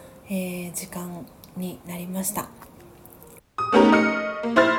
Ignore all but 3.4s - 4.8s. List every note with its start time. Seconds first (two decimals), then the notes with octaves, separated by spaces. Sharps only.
3.58 D#6
3.72 A3 B3 C#4 D#4 G4 A#4
3.92 A3 D#5 F6 C#7
4.43 A#3
4.56 E4 C5 E5 F6 A6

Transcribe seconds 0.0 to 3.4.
えー、時間になりました。